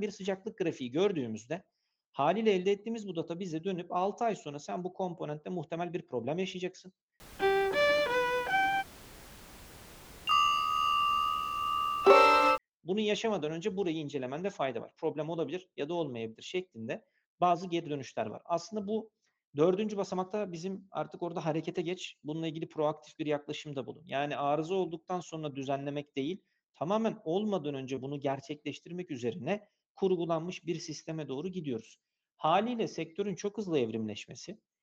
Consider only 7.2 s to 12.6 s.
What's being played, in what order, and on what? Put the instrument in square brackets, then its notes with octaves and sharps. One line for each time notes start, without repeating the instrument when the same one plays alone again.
[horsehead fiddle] G4
D5
B4
G5
[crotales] D6 D#6 F7
[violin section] D4 A#4 C5 [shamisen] G4 C#5 [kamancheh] E6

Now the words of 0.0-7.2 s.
bir sıcaklık grafiği gördüğümüzde haliyle elde ettiğimiz bu data bize dönüp 6 ay sonra sen bu komponentte muhtemel bir problem yaşayacaksın.